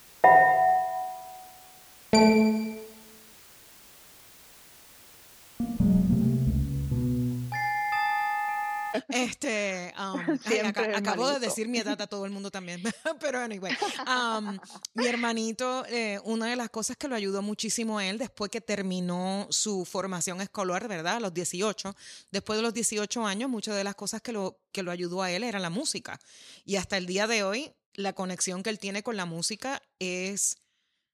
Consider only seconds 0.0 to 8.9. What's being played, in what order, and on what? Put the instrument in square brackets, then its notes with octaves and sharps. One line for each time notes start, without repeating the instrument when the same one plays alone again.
[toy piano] E5 F#5 B5
[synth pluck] A3 D7
[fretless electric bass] A#3
E1 B2 F#3 G#3
C3 A3 A#3
C#2
B2
[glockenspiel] G#5 A6 C7
G#5 A5 D#6 A6 E7
G#5